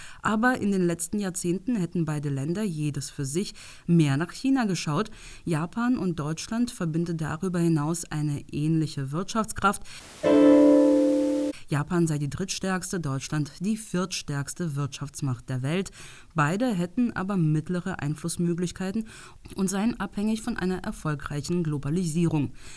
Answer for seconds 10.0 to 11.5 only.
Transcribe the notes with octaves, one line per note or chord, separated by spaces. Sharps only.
D4 E4 A4 C5 D5 D#5